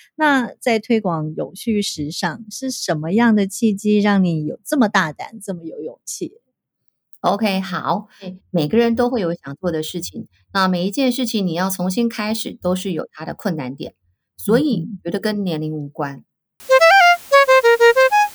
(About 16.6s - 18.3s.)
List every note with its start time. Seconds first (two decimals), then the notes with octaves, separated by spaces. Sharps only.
16.70 C5
16.80 E5
16.91 G5
17.01 F5
17.32 C#5
17.48 C5
17.63 A#4
17.79 A#4
17.96 C5
18.11 G#5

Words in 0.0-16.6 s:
那在推广有序时尚，是什么样的契机让你有这么大胆、这么有勇气？OK，好，每个人都会有想做的事情，那每一件事情你要重新开始，都是有它的困难点，所以觉得跟年龄无关。